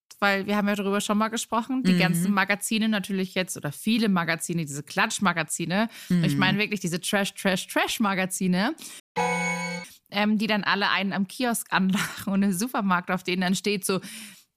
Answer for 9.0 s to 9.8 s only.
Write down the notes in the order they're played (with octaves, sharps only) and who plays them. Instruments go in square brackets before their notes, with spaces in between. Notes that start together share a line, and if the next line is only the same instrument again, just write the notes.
[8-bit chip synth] F3 [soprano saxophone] B4 [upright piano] F#5 G#5 A5 [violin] C#7